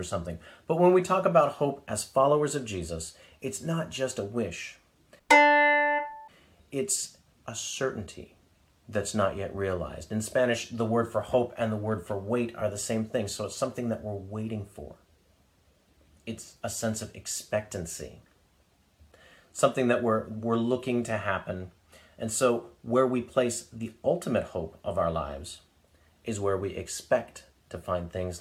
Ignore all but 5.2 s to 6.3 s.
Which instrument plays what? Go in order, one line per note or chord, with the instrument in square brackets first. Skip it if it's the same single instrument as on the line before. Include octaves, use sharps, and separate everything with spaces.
[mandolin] D4